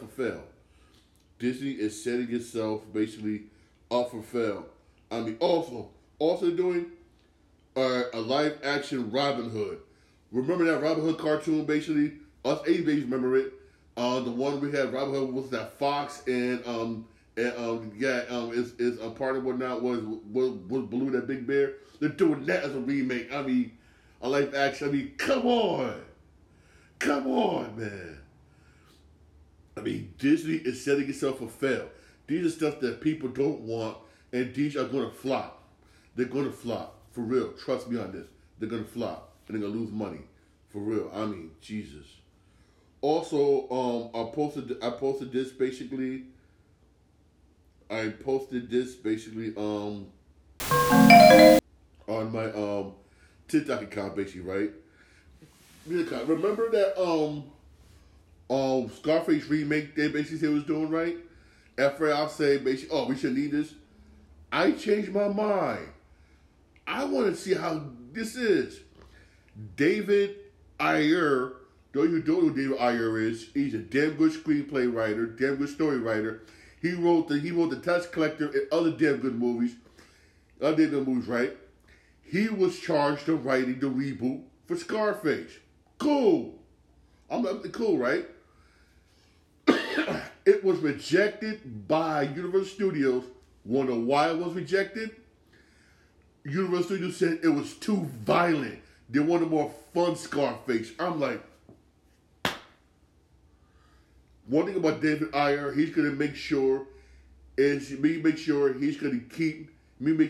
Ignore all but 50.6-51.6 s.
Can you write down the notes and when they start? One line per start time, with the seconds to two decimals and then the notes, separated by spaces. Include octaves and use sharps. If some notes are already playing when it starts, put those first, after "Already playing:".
50.71 D3
50.90 F3 A3 C4
51.10 G3 F5
51.20 D#5
51.30 A#3 D#4 C5
51.39 D#5